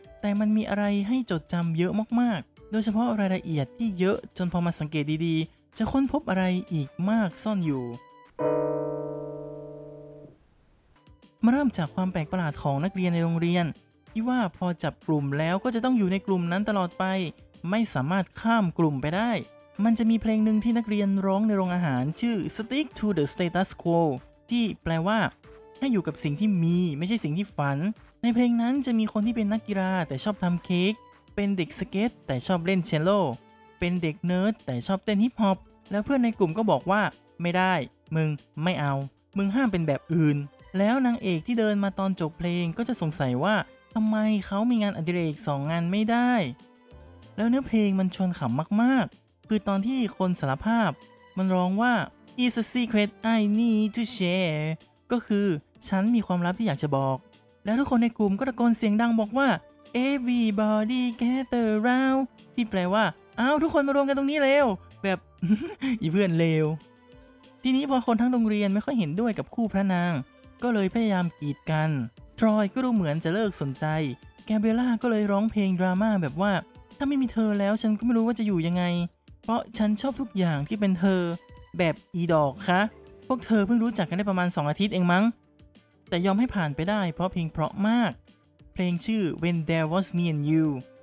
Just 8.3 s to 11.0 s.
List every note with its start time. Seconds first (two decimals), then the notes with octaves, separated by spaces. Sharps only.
8.39 D3 D#4 B4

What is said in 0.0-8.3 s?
แต่มันมีอะไรให้จดจำเยอะมากๆ โดยเฉพาะรายละเอียดที่เยอะจนพอมาสังเกตดีๆ จะค้นพบอะไรอีกมากซ่อนอยู่